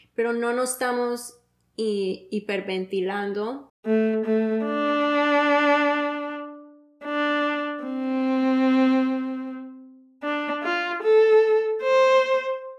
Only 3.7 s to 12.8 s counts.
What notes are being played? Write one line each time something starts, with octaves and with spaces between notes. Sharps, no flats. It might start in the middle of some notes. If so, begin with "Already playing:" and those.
A3
A3
D4
D4
C4
D4
F4
A4
C5